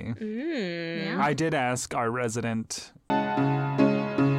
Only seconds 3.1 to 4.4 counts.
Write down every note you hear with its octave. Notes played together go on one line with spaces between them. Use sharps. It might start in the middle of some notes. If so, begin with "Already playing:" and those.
Already playing: C#3 G#3 C#4 F#5 A5
C#3
G#3 C#4
C#3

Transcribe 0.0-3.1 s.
Mm. Yeah. I did ask our resident